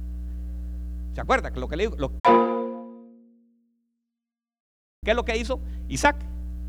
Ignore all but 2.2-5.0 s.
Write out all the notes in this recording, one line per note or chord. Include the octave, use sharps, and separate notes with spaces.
A#3 F4 A#4 C5 F5 B5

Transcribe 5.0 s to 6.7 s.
¿qué es lo que hizo Isaac?